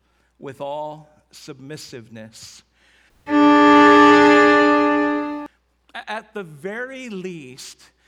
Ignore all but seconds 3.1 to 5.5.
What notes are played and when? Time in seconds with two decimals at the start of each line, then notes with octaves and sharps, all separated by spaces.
3.31 D4 G#4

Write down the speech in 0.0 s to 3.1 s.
with all submissiveness.